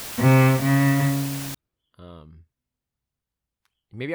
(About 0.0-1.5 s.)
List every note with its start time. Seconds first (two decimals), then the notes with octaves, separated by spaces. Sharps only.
0.20 C3
0.62 C#3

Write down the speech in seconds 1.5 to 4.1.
um maybe